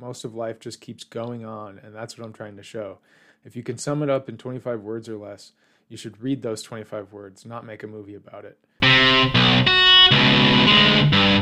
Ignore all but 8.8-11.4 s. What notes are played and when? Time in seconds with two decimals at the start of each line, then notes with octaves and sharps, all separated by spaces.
8.83 C3
9.35 B1
9.67 F#4
10.11 C#2 B2
10.67 D2 G#3
11.13 G2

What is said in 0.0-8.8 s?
Most of life just keeps going on, and that's what I'm trying to show. If you can sum it up in 25 words or less, you should read those 25 words, not make a movie about it.